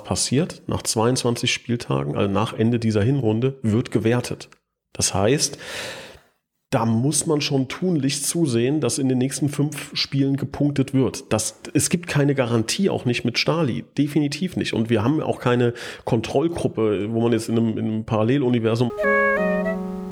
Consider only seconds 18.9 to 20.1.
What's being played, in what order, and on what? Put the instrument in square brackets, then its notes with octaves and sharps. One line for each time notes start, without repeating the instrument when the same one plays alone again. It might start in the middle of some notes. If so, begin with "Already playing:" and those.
Already playing: [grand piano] G#4
[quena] D#5
[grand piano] G#3 [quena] C#5
[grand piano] F#3 [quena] D#5
[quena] E5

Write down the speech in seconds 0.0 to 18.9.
passiert? Nach 22 Spieltagen, also nach Ende dieser Hinrunde, wird gewertet. Das heißt, da muss man schon tunlichst zusehen, dass in den nächsten fünf Spielen gepunktet wird. Das, es gibt keine Garantie, auch nicht mit Stali. Definitiv nicht. Und wir haben auch keine Kontrollgruppe, wo man jetzt in einem, in einem Paralleluniversum